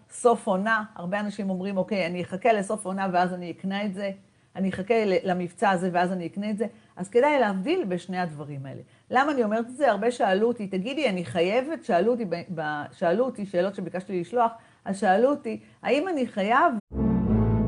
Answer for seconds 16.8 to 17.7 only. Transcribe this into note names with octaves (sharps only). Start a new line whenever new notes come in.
C2 F#2 A3
A1 G#2 B2 G#3 A3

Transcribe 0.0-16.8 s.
סוף עונה. הרבה אנשים אומרים, אוקיי, אני אחכה לסוף עונה ואז אני אקנה את זה, אני אחכה למבצע הזה ואז אני אקנה את זה. אז כדאי להבדיל בשני הדברים האלה. למה אני אומרת את זה? הרבה שאלו אותי, תגידי, אני חייבת, שאלו אותי, שאלו אותי שאלות שביקשתי לשלוח, אז שאלו אותי, האם אני חייב